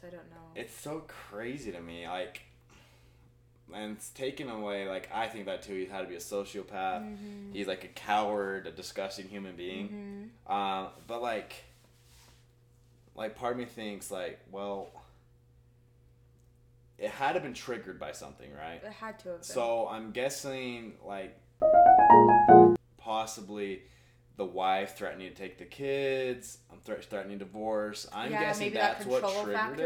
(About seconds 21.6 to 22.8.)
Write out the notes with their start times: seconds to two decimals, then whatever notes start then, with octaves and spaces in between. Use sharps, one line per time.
21.62 D#5
21.73 F5
21.86 F#5
21.99 G#5
22.10 A#2 G#3 A#5
22.28 G#5
22.48 A#2 F3 G#3 F#5